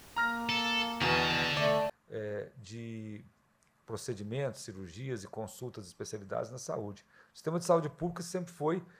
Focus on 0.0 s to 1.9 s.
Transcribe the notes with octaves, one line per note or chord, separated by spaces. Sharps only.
A#3 A#5 F6 A#6
A4
E2 B2 D3 A5
A3 D5